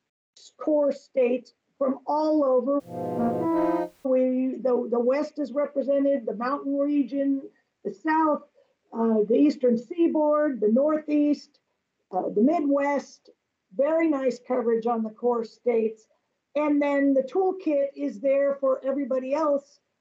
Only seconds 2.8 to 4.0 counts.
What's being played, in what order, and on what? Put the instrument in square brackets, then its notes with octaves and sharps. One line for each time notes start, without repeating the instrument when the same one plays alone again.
[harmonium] G#2 B2 F3
[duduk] A#3
E4
[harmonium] F3 D#4